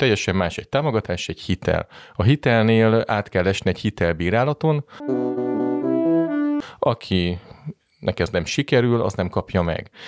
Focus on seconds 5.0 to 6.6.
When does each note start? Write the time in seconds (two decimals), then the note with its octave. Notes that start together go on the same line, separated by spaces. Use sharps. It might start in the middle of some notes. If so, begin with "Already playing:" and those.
Already playing: D4
5.08 C3
5.14 B2
5.36 B2 D4
5.54 A2
5.60 B2
5.82 C3 E4
6.05 E3
6.28 D4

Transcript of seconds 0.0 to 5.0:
Teljesen más egy támogatás, egy hitel. A hitelnél át kell esni egy hitelbírálaton,